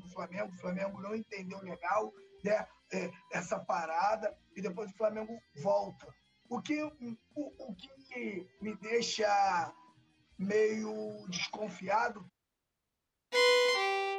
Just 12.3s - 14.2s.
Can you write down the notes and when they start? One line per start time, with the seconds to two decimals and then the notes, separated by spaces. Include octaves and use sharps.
13.32 B4 C6
13.76 G4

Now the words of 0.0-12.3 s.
do Flamengo. O Flamengo não entendeu legal né, é, essa parada e depois o Flamengo volta. O que, o, o que me deixa meio desconfiado,